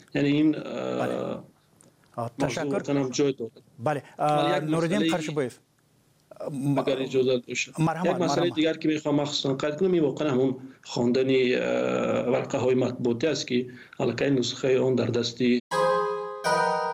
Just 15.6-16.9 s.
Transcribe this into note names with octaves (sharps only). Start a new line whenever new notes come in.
G#4 C5 G#5 B5
A#4 B4 D#5 F#5 G5